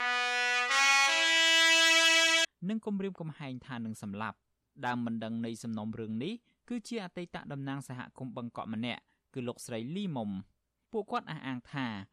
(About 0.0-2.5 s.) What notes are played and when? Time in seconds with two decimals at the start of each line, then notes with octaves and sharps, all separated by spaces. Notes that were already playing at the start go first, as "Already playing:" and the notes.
Already playing: B3
0.70 C#4
1.08 E4